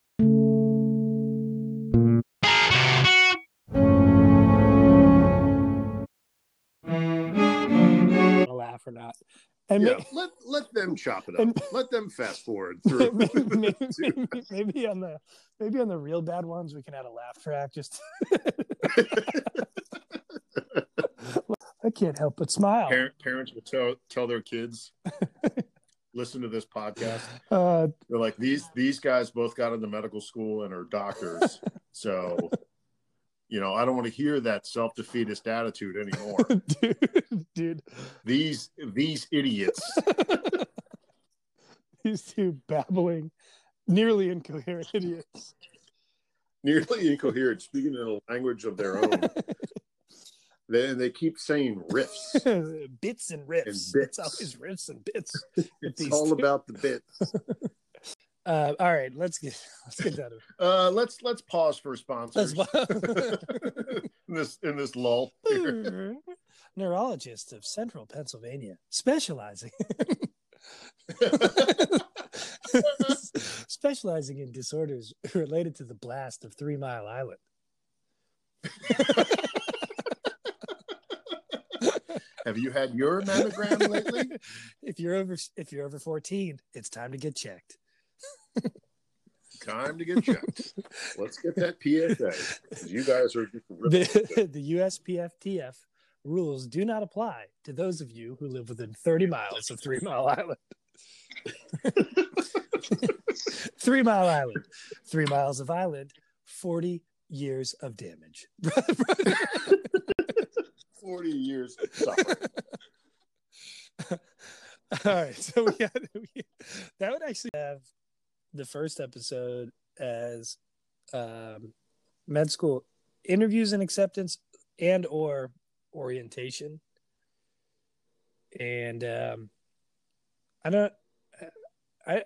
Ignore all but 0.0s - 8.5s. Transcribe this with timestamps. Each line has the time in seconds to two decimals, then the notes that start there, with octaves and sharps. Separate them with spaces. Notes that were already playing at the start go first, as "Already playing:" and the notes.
0.19 C#3 A3
1.94 A#2
2.44 G#4 A#4
2.71 C3 F#4
3.05 F#4
3.71 F#1 B1 G#2 F3 A3 C#4
6.86 E3
7.35 G#3 D4 G#4
7.68 D3 F3 F#3 A#3 D4
8.12 F#3 D4 F#4 G#4 C#5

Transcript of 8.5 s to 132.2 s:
to laugh or not. And yeah, let let them chop it up. And- let them fast forward through. maybe, maybe, maybe, on the maybe on the real bad ones, we can add a laugh track. Just I can't help but smile. Parent, parents will tell tell their kids, listen to this podcast. Uh, They're like these these guys both got into medical school and are doctors, so you know I don't want to hear that self defeatist attitude anymore, dude. Dude, these these idiots, these two babbling, nearly incoherent idiots nearly incoherent, speaking in a language of their own. they, they keep saying riffs, bits and riffs. And bits. It's always riffs and bits. it's all two. about the bits. Uh, all right, let's get let's get that. Uh, let's let's pause for sponsors. in this in this lull. Here. Neurologist of Central Pennsylvania, specializing specializing in disorders related to the blast of Three Mile Island. Have you had your mammogram lately? if you're over if you're over 14, it's time to get checked. time to get checked. Let's get that PSA. You guys are the, the USPSTF rules do not apply to those of you who live within 30 miles of Three Mile Island. Three Mile Island, three miles of island, 40 years of damage. 40 years of suffering. All right, so we, had, we that would actually have the first episode as um, med school interviews and acceptance and or orientation and um, i don't I,